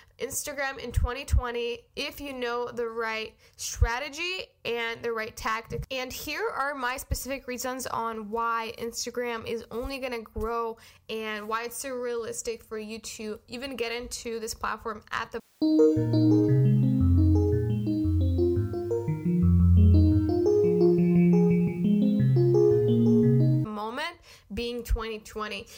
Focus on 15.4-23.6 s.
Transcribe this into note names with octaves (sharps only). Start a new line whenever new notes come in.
D#4
A#4
A#2
D#4
G#4
C3
G#3
C4
F2
D#4
G#4
A#2
G#3
D#4
F2
C4
F4
G#2
F4
A#4
D#3
F3
F2
F2
G#3
D#4
G#2
F4
G#4
F3
F4
F3
F3
G#4
F3
F3
G#3
C4
C3
F4
G#4
A#2
A#3
G#4
C3
D#4